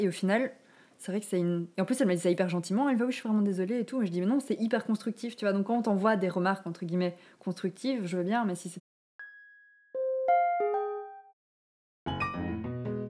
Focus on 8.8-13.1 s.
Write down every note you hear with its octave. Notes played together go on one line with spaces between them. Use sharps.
G#6
C5
F5
G#4
G5
F#1 G#5 F#7
D6 A#6 D#7
F2 G#2
A2
B2
B2 G#3